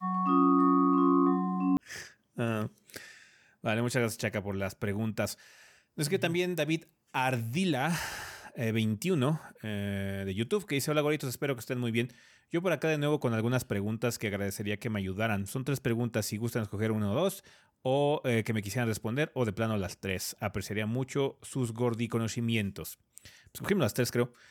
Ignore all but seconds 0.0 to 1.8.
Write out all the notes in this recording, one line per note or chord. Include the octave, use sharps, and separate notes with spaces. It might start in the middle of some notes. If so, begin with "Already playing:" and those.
Already playing: F#3 C#6
C#6
C#4 F4 D#6
F#3 C#6
C#4 F4 C6
F#3
C#4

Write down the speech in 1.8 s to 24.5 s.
Ah. Vale, muchas gracias, Chaca, por las preguntas. Es que también David Ardila. Eh, 21 eh, de YouTube que dice hola goritos espero que estén muy bien yo por acá de nuevo con algunas preguntas que agradecería que me ayudaran. Son tres preguntas si gustan escoger uno o dos o eh, que me quisieran responder o de plano las tres. Apreciaría mucho sus gordi conocimientos pues las tres creo.